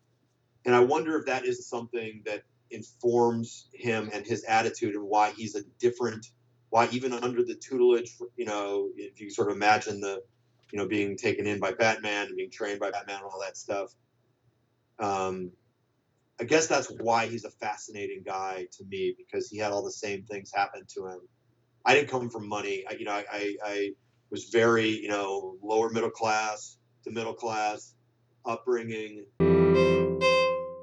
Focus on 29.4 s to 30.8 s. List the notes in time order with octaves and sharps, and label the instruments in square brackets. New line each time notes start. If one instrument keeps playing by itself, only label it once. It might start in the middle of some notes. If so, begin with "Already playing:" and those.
Already playing: [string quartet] F2 E3 G3
C5
C5